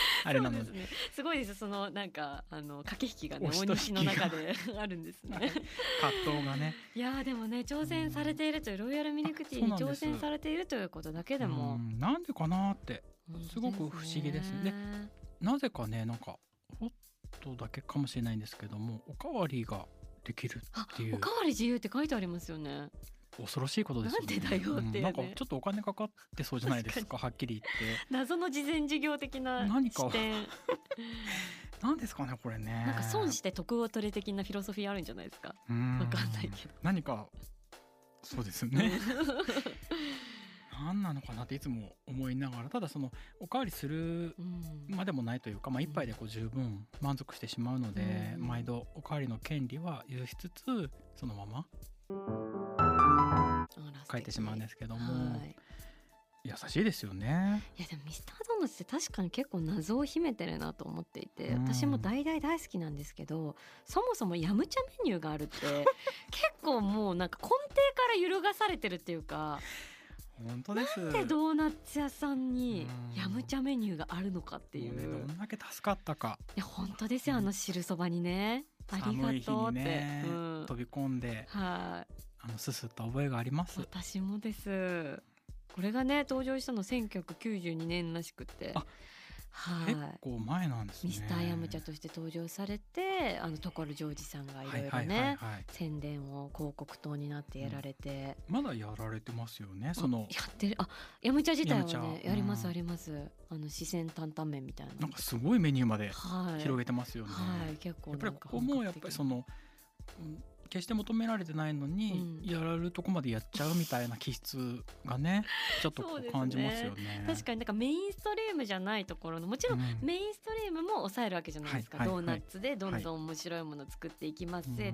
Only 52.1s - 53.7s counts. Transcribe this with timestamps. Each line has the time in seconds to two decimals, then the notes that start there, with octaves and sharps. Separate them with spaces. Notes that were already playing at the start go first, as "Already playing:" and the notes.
Already playing: G3
52.27 A2
52.53 G3
52.79 E2 E6
52.99 D6
53.04 D3
53.18 B5
53.31 E2
53.37 B5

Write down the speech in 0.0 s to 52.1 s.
あれなので。ね。すごいです。そのなんかあの駆け引きがね、大西の中で あるんですね。葛藤がね。いやーでもね挑戦されているというロイヤルミルクティーに挑戦されているということだけでうもん。なんでかなってすすごく不思議ですね。なぜかねなんかホットだけかもしれないんですけどもおかわりができるあっていうおかわり自由って書いてありますよね。恐ろしいことですよね。なんでだよっていうねんなんかちょっとお金かかってそうじゃないですかはっきり言って。謎の事前事業的な何か視点。なんですかねこれね。なんか損して得を取れ的なフィロソフィーあるんじゃないですか。わわかんないけど。何かそうですよね。何なのかなっていつも思いながらただそのおかわりするうん。までもないというか、まあ、一杯でこう十分満足してしまうので、うん。毎度おかわりの権利は有しつつそのまま